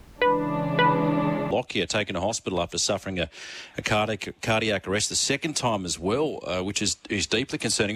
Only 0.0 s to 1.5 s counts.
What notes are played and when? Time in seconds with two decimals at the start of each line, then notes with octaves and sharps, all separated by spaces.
0.22 C#3 E3 G#3 D4 B4
0.79 B4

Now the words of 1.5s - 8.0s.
Lockyer taken to hospital after suffering a, a cardiac, cardiac arrest the second time as well, uh, which is is deeply concerning.